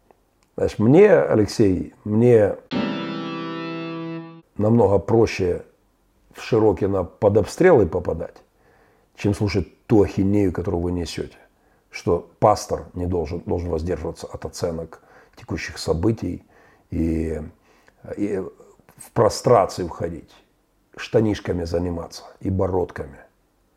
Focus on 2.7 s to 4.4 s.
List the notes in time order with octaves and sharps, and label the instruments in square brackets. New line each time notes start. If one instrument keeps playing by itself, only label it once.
[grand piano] C3 G3 [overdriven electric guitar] E3 [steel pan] G#3 A#3 C#4